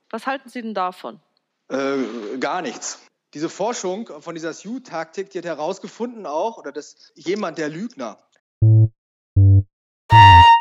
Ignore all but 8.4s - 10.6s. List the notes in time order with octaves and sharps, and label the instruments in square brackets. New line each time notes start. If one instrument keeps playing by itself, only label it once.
[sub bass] A2
G2
[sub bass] A2 [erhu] A#5
[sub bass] G2
F2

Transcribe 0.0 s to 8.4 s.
Was halten Sie denn davon? Äh, gar nichts. Diese Forschung von dieser Sue-Taktik, die hat herausgefunden auch, oder dass jemand, der Lügner,